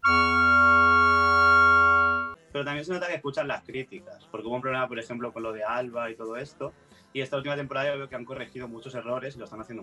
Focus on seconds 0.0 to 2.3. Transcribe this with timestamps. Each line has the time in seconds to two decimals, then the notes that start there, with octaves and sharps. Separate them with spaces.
0.04 E2 C#6 F6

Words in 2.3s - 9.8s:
pero también se nota que escuchan las críticas, porque hubo un problema, por ejemplo, con lo de Alba y todo esto, y esta última temporada yo veo que han corregido muchos errores y lo están haciendo